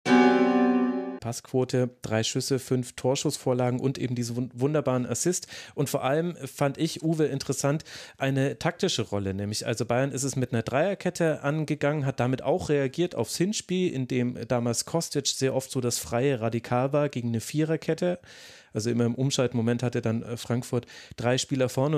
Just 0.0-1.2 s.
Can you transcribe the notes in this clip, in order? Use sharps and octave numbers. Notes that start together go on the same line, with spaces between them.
F#3 B3 C4 G4 D5 G#5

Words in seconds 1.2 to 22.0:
Passquote, drei Schüsse, fünf Torschussvorlagen und eben diese wunderbaren Assist. Und vor allem fand ich Uwe interessant eine taktische Rolle, nämlich also Bayern ist es mit einer Dreierkette angegangen, hat damit auch reagiert aufs Hinspiel, in dem damals Kostic sehr oft so das freie Radikal war gegen eine Viererkette. Also immer im Umschaltmoment hatte dann äh, Frankfurt drei Spieler vorne